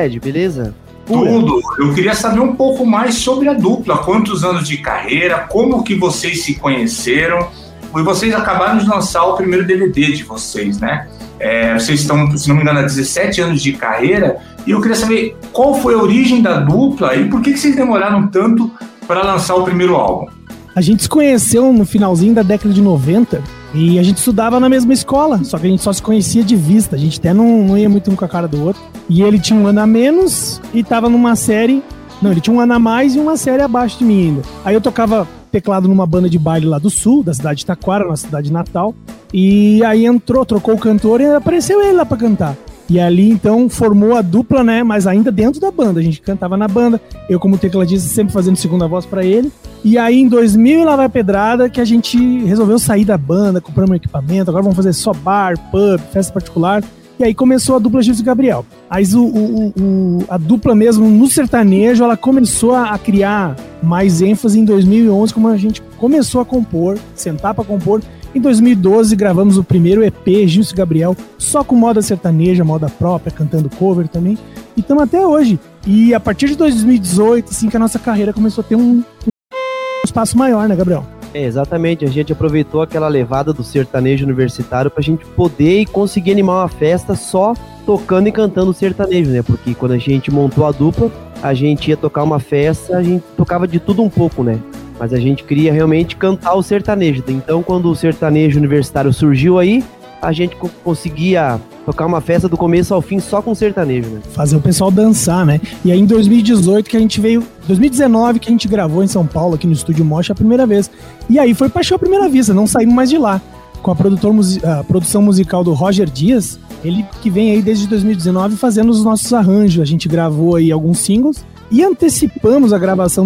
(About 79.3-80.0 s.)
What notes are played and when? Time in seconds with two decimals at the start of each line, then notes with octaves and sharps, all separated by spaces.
79.53 C5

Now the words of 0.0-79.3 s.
Ed, beleza? Pura. Tudo. Eu queria saber um pouco mais sobre a dupla. Quantos anos de carreira? Como que vocês se conheceram? E vocês acabaram de lançar o primeiro DVD de vocês, né? É, vocês estão, se não me engano, há 17 anos de carreira. E eu queria saber qual foi a origem da dupla e por que, que vocês demoraram tanto para lançar o primeiro álbum. A gente se conheceu no finalzinho da década de 90 e a gente estudava na mesma escola, só que a gente só se conhecia de vista, a gente até não, não ia muito um com a cara do outro. E ele tinha um ano a menos e tava numa série. Não, ele tinha um ano a mais e uma série abaixo de mim ainda. Aí eu tocava teclado numa banda de baile lá do sul, da cidade de Taquara, na cidade natal. E aí entrou, trocou o cantor e apareceu ele lá pra cantar. E ali então formou a dupla, né? Mas ainda dentro da banda. A gente cantava na banda. Eu, como tecladista, sempre fazendo segunda voz para ele. E aí em 2000 e lá vai pedrada que a gente resolveu sair da banda, compramos um equipamento. Agora vamos fazer só bar, pub, festa particular. E aí começou a dupla Gilson e Gabriel. Mas o, o, o, a dupla mesmo no sertanejo, ela começou a, criar mais ênfase em 2011, como a gente começou a compor, sentar para compor. Em 2012 gravamos o primeiro EP, Gilson Gabriel, só com moda sertaneja, moda própria, cantando cover também. E estamos até hoje. E a partir de 2018, assim, que a nossa carreira começou a ter um, um